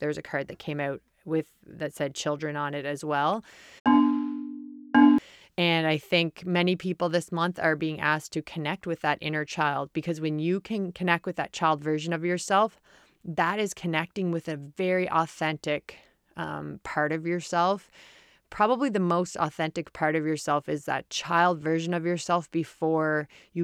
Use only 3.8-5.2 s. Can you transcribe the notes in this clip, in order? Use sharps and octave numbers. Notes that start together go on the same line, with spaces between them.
B3 D4
B3 D4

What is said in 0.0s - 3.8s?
There's a card that came out with that said children on it as well.